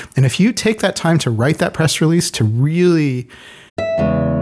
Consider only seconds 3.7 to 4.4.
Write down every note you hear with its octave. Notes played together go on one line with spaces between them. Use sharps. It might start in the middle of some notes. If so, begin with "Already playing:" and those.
E5
E2 C#3 G#3